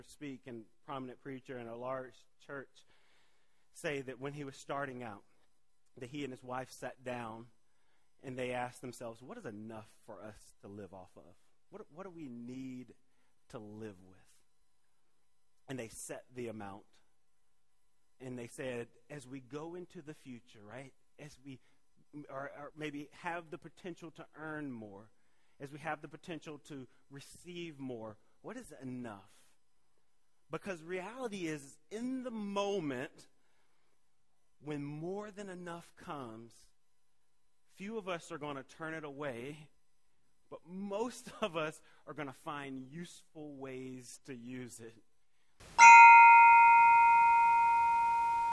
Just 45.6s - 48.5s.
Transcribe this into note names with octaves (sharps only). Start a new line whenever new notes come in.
A#5 F6 C7 C#7 D#7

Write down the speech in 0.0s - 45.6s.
speak, and prominent preacher in a large church, say that when he was starting out, that he and his wife sat down and they asked themselves, "What is enough for us to live off of? What what do we need to live with?" And they set the amount. And they said, as we go into the future, right? As we or, or maybe have the potential to earn more, as we have the potential to receive more, what is enough? Because reality is, in the moment, when more than enough comes, few of us are going to turn it away, but most of us are going to find useful ways to use it.